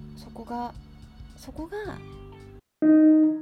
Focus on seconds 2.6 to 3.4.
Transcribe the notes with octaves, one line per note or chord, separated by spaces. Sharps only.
D#4